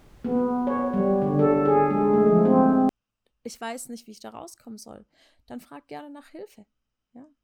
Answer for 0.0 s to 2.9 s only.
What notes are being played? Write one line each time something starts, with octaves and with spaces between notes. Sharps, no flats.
B3
C#5
G3
D3
A4
G#4
G#3
A3
F3
C4